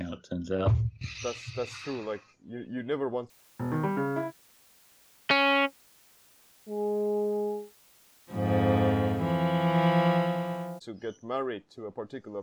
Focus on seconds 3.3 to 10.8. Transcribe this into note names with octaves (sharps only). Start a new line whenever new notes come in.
E1
D#3
G3
C#3
E4
C#4
G#3 G#4
F2 G#2 F3
E3 F3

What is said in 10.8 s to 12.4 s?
to get married to a particular